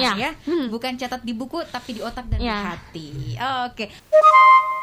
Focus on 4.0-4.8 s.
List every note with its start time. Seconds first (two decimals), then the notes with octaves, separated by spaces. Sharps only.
4.13 D#5
4.23 D#6
4.32 C6